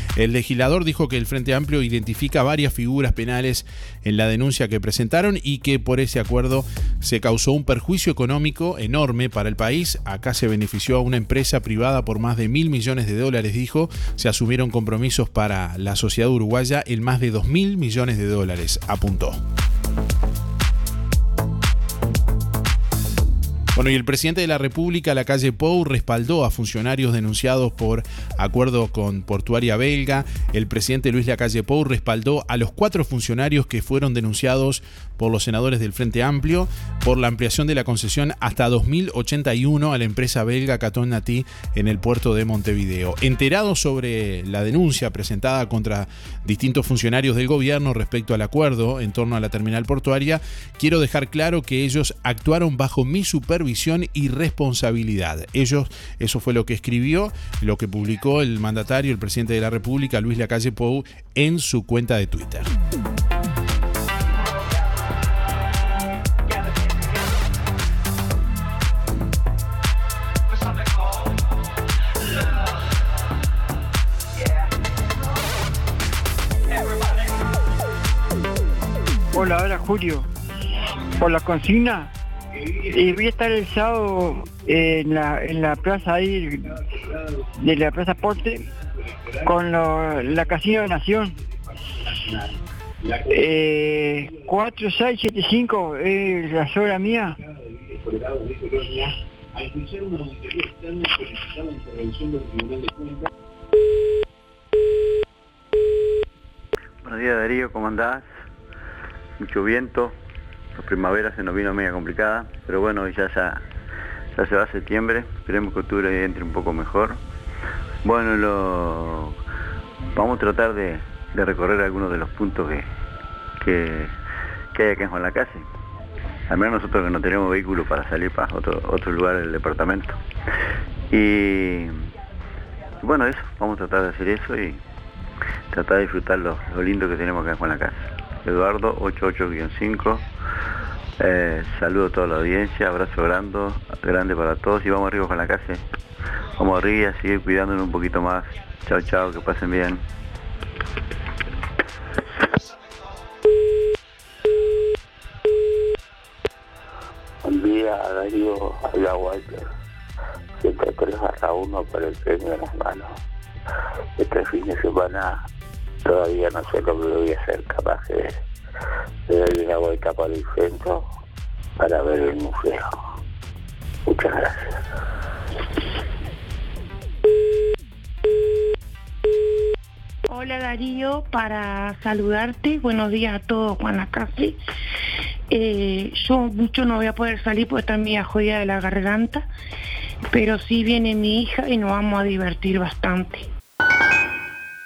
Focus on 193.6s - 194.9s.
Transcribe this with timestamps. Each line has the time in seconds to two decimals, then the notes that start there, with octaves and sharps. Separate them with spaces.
193.80 F#6
193.90 C#7
194.01 G6
194.11 D#7